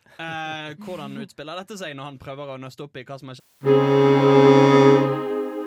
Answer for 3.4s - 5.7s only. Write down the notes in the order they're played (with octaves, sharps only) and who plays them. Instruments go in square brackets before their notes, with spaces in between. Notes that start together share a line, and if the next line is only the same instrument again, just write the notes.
[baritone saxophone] C#3 [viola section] C4 D#4 G#4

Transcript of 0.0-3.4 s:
Uh, hvordan utspiller dette seg når han prøver å nøste opp i hva som har